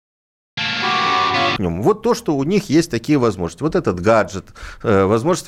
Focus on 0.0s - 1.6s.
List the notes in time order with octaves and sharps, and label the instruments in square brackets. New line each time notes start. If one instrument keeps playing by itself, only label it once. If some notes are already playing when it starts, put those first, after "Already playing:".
[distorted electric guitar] A3 A#3
[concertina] F#4 G4 B5
[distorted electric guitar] F#2
[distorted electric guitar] D3 B3 [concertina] F4 C#5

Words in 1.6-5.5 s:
в нем. Вот то, что у них есть такие возможности. Вот этот гаджет, возможность